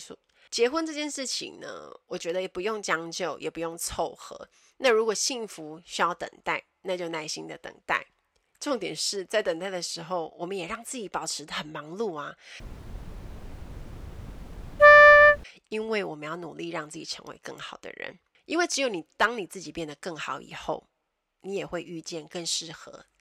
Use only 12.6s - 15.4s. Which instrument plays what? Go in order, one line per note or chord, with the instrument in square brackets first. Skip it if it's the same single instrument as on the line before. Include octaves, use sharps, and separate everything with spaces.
[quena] D5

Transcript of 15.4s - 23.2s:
因为我们要努力让自己成为更好的人。因为只有你当你自己变得更好以后，你也会遇见更适合